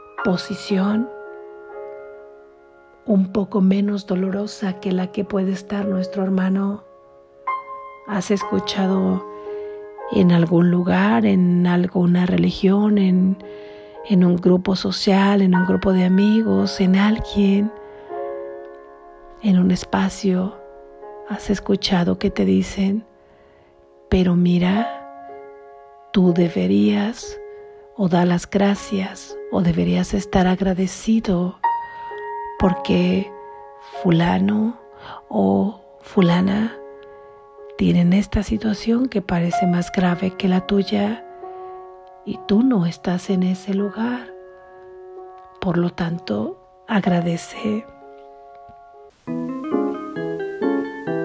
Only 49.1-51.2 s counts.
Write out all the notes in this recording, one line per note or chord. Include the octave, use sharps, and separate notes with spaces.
E3 B3
C4
D#4
G#3 C#4 D4 F4
D#4
E3 G#4
G4
G#3 C#4 F4 A4
A4
E3 G4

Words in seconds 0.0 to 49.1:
posición un poco menos dolorosa que la que puede estar nuestro hermano. ¿Has escuchado en algún lugar, en alguna religión, en, en un grupo social, en un grupo de amigos, en alguien, en un espacio? ¿Has escuchado que te dicen, pero mira, tú deberías o da las gracias o deberías estar agradecido porque fulano o fulana tienen esta situación que parece más grave que la tuya y tú no estás en ese lugar. Por lo tanto, agradece.